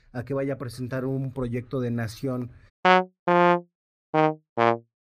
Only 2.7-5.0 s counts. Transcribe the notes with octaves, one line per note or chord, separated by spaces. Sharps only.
F#3
F3
D#3
A#2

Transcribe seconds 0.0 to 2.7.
a que vaya a presentar un proyecto de nación